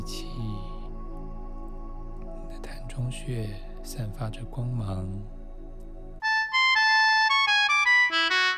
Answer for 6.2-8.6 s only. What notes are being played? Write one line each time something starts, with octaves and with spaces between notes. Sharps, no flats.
A5
C6
A5
C#6
G#5
D6
B5
E4
F#4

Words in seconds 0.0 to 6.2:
中穴散发着光芒，